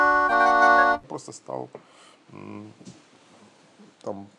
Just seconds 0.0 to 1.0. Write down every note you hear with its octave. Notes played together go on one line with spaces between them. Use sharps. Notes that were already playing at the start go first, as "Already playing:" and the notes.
Already playing: D4 F#4
A#3 D4 F#4 G5
G5
F#5
F#5
C#5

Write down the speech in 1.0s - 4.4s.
просто стал там,